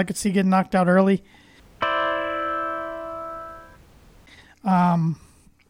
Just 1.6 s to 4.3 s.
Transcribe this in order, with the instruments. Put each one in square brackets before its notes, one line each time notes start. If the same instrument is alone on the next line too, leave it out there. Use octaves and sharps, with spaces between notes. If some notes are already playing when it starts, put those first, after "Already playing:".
[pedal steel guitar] E4 C5 D5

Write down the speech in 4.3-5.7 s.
Um,